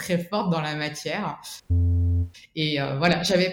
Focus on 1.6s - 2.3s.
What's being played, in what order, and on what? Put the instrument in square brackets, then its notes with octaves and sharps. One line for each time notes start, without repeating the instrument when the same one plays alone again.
[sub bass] F2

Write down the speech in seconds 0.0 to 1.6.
très forte dans la matière.